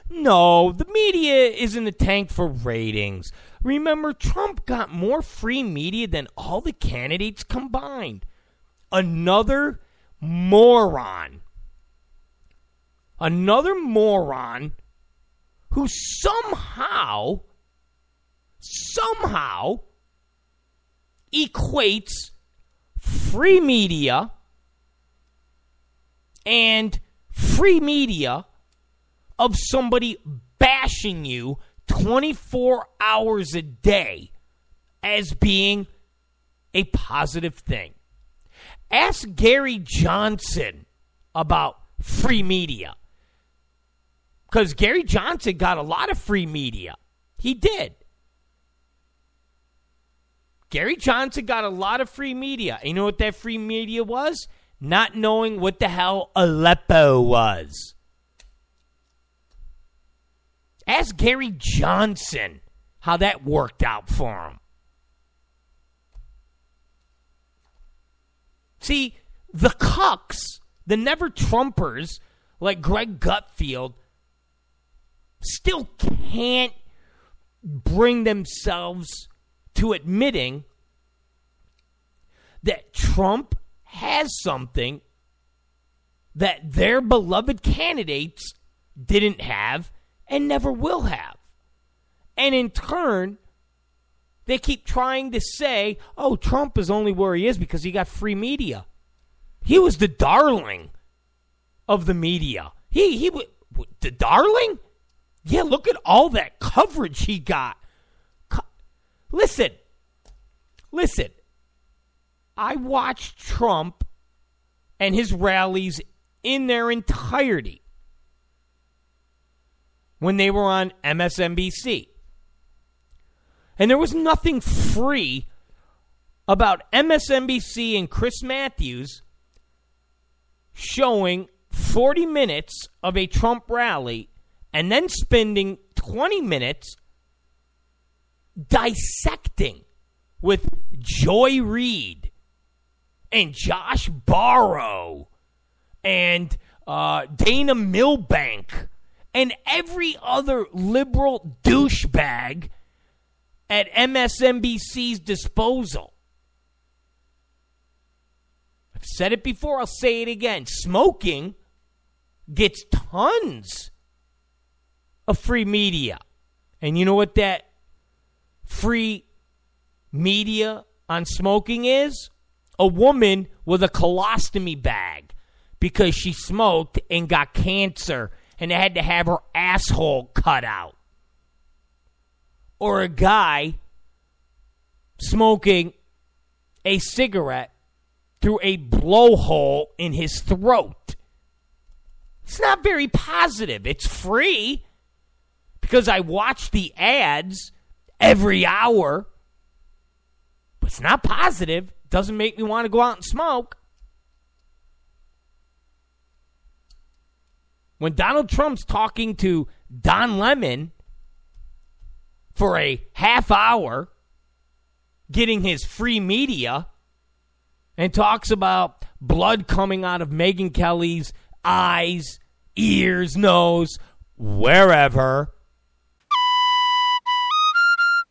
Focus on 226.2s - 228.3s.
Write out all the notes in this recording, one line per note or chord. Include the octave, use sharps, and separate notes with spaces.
D6
B5
B5
D#6
F6
F6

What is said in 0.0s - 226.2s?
No, the media is in the tank for ratings. Remember, Trump got more free media than all the candidates combined. Another moron. Another moron who somehow, somehow equates free media and free media of somebody bashing you 24 hours a day as being a positive thing. Ask Gary Johnson about free media. Because Gary Johnson got a lot of free media. He did. Gary Johnson got a lot of free media. You know what that free media was? Not knowing what the hell Aleppo was. Ask Gary Johnson how that worked out for him. See, the cucks, the never Trumpers like Greg Gutfeld, still can't bring themselves to admitting that Trump has something that their beloved candidates didn't have and never will have. And in turn, they keep trying to say, oh, Trump is only where he is because he got free media. He was the darling of the media. He, he, the darling? Yeah, look at all that coverage he got. Co- Listen, listen. I watched Trump and his rallies in their entirety when they were on MSNBC. And there was nothing free about MSNBC and Chris Matthews showing 40 minutes of a Trump rally and then spending 20 minutes dissecting with Joy Reid and Josh Barro and uh, Dana Milbank, and every other liberal douchebag at MSNBC's disposal. I've said it before, I'll say it again. Smoking gets tons of free media. And you know what that free media on smoking is? A woman with a colostomy bag because she smoked and got cancer and they had to have her asshole cut out. Or a guy smoking a cigarette through a blowhole in his throat. It's not very positive. It's free because I watch the ads every hour. But it's not positive. Doesn't make me want to go out and smoke. When Donald Trump's talking to Don Lemon for a half hour, getting his free media, and talks about blood coming out of Megyn Kelly's eyes, ears, nose, wherever.